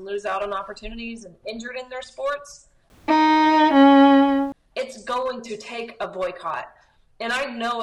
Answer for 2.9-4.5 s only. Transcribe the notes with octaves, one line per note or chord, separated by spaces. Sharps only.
D#4
C#4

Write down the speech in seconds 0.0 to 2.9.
lose out on opportunities and injured in their sports,